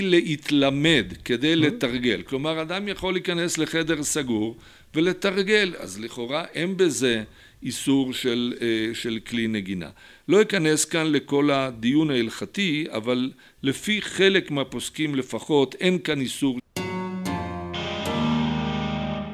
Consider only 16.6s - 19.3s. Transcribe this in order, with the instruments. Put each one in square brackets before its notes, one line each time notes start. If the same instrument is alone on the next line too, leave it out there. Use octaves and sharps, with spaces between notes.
[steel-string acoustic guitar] F#3
F2 F3
[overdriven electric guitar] G3 G#3
[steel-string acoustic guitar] D#2